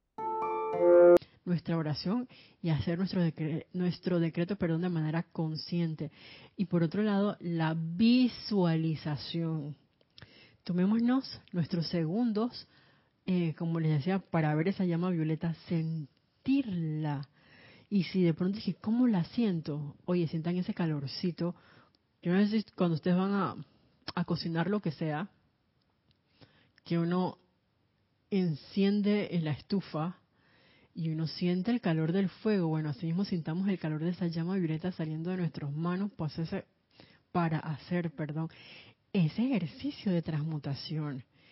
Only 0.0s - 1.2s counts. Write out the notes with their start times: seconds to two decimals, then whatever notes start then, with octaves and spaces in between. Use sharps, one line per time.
0.18 A4
0.42 D6
0.73 F3
0.93 F4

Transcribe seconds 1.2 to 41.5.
nuestra oración y hacer nuestro decreto, nuestro decreto perdón, de manera consciente. Y por otro lado, la visualización. Tomémonos nuestros segundos, eh, como les decía, para ver esa llama violeta, sentirla, y si de pronto dije, ¿cómo la siento? Oye, sientan ese calorcito. Yo no sé si cuando ustedes van a, a cocinar lo que sea, que uno enciende en la estufa y uno siente el calor del fuego. Bueno, así mismo sintamos el calor de esa llama violeta saliendo de nuestras manos pues ese, para hacer, perdón, ese ejercicio de transmutación